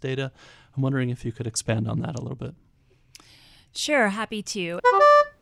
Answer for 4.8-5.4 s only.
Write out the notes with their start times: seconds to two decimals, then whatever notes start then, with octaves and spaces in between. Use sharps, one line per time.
4.85 B4
4.92 G4
5.00 D5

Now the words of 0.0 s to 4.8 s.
data. I'm wondering if you could expand on that a little bit. Sure, happy to.